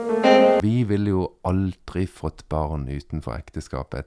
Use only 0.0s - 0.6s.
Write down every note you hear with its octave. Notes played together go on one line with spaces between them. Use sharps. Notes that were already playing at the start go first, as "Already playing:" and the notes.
Already playing: A#3
A3
G#3 C4